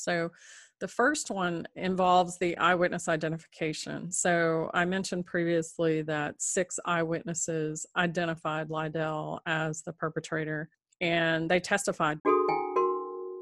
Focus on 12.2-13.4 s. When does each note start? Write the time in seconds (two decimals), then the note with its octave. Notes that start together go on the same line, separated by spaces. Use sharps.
12.25 D4 F#4 G#4 A4 C6 D#6
12.48 E4 G5 G#5
12.76 F#4 A#4 C6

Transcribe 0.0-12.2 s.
So the first one involves the eyewitness identification. So I mentioned previously that six eyewitnesses identified Lydell as the perpetrator and they testified